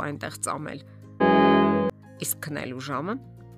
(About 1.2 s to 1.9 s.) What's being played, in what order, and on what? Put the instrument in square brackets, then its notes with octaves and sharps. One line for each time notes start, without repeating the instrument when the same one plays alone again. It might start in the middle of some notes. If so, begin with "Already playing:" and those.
Already playing: [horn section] F#2 E3 G#3